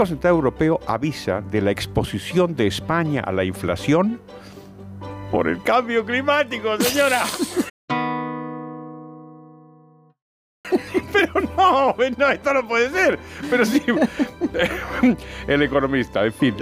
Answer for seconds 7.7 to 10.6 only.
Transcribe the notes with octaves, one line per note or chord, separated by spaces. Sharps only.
D#3 B3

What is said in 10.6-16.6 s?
Pero no, no, esto no puede ser. Pero sí, el economista, en fin,